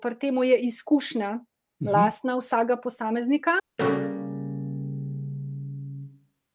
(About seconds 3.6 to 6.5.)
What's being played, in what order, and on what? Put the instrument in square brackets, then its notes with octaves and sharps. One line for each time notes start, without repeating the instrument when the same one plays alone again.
[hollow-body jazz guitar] C#3 G3 A#3 [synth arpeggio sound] C#4 F#4 A4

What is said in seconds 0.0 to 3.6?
pri tem je izkušnja, uh mhm. -huh. lastna vsakega posameznika.